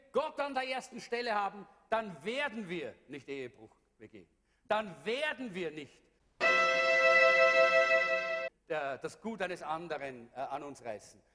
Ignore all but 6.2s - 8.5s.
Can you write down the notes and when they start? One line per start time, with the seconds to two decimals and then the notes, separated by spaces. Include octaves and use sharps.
6.40 C5 E5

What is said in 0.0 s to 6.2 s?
Gott an der ersten Stelle haben, dann werden wir nicht Ehebruch begehen. Dann werden wir nicht